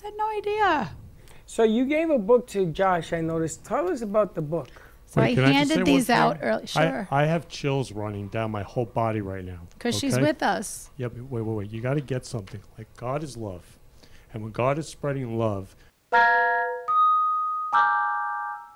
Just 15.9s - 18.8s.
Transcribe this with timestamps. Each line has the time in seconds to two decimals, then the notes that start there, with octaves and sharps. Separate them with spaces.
16.12 B4 F5 A#5 F6 G#6 A#6
16.88 D#6
17.73 G#5 A#5 D6 E6 F6 G6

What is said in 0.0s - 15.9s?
I had no idea. So you gave a book to Josh, I noticed. Tell us about the book. So Wait, I handed these out early. Sure. I, have chills running down my whole body right now. 'Cause she's okay? with us. Yep. wait, wait, wait. You got to get something. Like God is love, and when God is spreading love,